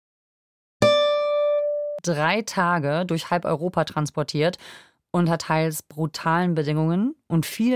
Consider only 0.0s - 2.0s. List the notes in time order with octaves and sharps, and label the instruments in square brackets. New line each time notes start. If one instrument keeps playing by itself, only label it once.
[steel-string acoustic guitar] D5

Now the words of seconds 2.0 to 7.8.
drei Tage durch halb Europa transportiert unter teils brutalen Bedingungen und viele